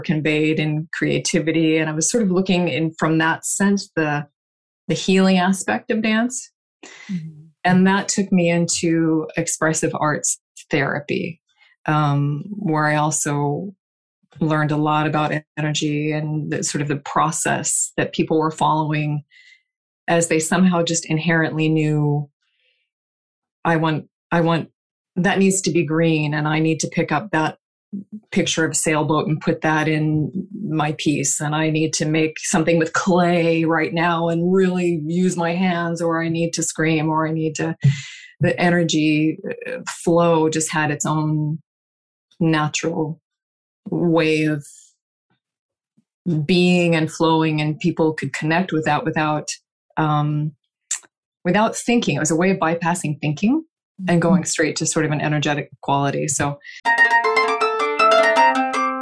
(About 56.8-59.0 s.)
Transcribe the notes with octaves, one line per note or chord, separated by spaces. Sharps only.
A#3 A#5
A#5
A#3
A#5
A4 C6
C6
A#3
D6
A4 E6
D4 D6
A3 E6
F5
D4
A#5
C4 A#5
C4
C4 D6